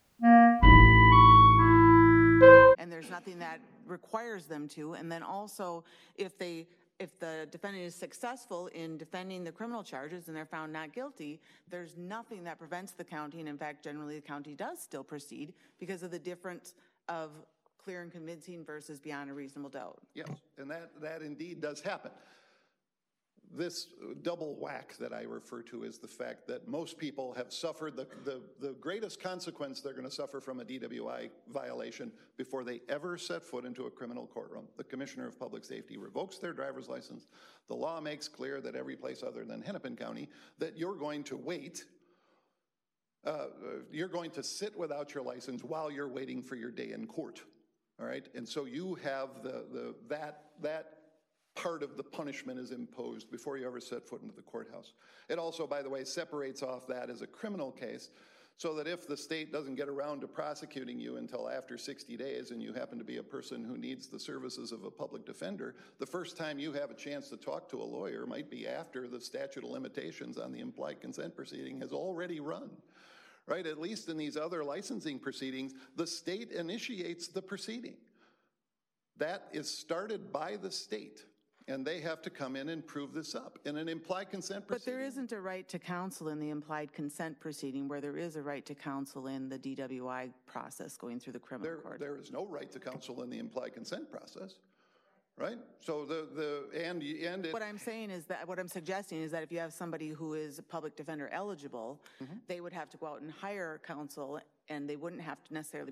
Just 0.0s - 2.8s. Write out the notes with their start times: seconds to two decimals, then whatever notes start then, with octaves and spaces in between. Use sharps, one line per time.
0.22 A#3
0.63 A1 D#4 B5
1.12 C#6
1.55 E4
2.42 C5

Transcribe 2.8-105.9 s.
and there's nothing that requires them to. And then also, if they, if the defendant is successful in defending the criminal charges and they're found not guilty, there's nothing that prevents the county, and in fact, generally, the county does still proceed because of the difference of clear and convincing versus beyond a reasonable doubt. Yes, and that, that indeed does happen. This double whack that I refer to is the fact that most people have suffered the, the, the greatest consequence they're going to suffer from a DWI violation before they ever set foot into a criminal courtroom. The Commissioner of Public Safety revokes their driver's license. The law makes clear that every place other than Hennepin County, that you're going to wait uh, you're going to sit without your license while you're waiting for your day in court. All right, and so you have the, the that that part of the punishment is imposed before you ever set foot into the courthouse. It also, by the way, separates off that as a criminal case. So that if the state doesn't get around to prosecuting you until after 60 days and you happen to be a person who needs the services of a public defender, the first time you have a chance to talk to a lawyer might be after the statute of limitations on the implied consent proceeding has already run right? At least in these other licensing proceedings, the state initiates the proceeding. That is started by the state, and they have to come in and prove this up. In an implied consent proceeding. But there isn't a right to counsel in the implied consent proceeding where there is a right to counsel in the DWI process going through the criminal there, court. there is no right to counsel in the implied consent process, right? So the, the and, and it, What I'm saying is that, what I'm suggesting is that if you have somebody who is a public defender eligible, Mm-hmm. they would have to go out and hire counsel, and they wouldn't have to necessarily